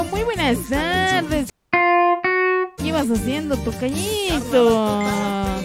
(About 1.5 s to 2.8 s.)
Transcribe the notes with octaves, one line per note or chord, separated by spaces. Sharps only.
F4
F#4